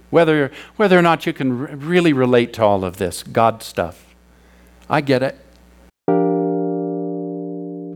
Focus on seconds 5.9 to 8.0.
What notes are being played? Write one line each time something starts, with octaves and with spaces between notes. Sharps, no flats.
F3 D4 G4 A#4 D5 F5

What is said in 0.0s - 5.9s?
whether, whether or not you can r- really relate to all of this God stuff. I get it.